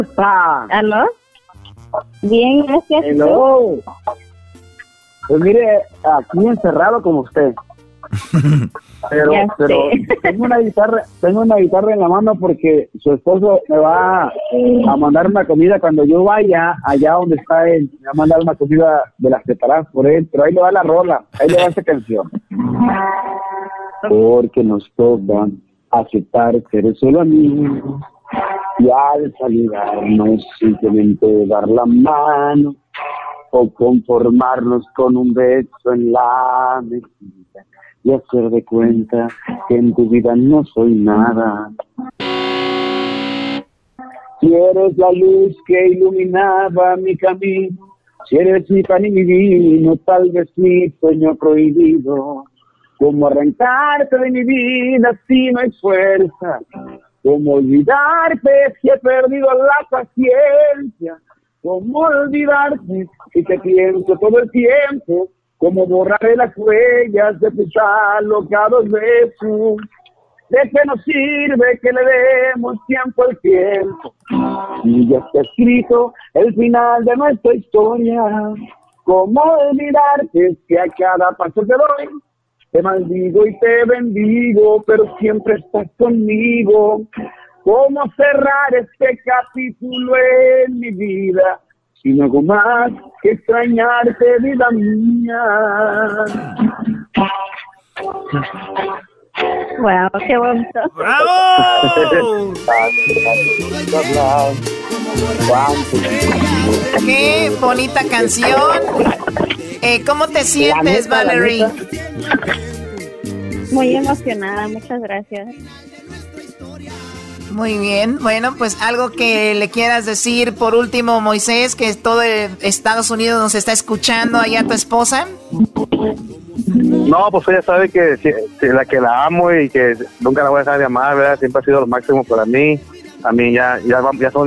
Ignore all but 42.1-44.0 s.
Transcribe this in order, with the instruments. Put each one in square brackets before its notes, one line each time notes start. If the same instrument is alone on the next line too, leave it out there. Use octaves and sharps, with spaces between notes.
[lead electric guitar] C#4 B4 [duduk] F#4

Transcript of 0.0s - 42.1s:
está? ¿Aló? Bien, gracias. Hello. Pues mire, aquí encerrado como usted. Pero, pero tengo una guitarra, tengo una guitarra en la mano porque su esposo me va a mandar una comida cuando yo vaya allá donde está él, me va a mandar una comida de las preparadas por él, pero ahí le va la rola, ahí le va esa canción. Porque nos toca aceptar ser solo amigos y al saludarnos simplemente dar la mano o conformarnos con un beso en la mejilla y hacer de cuenta que en tu vida no soy nada.